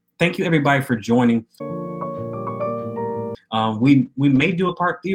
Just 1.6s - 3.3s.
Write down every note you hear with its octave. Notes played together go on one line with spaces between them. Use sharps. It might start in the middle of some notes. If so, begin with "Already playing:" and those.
Already playing: D3 A#3 C#5 C#6
F3
D3
A#3 C#5 C#6
A#2
G3 D6
A#2 C#6
A#3 D5 D6
A2
G3 A#4 A#5
A2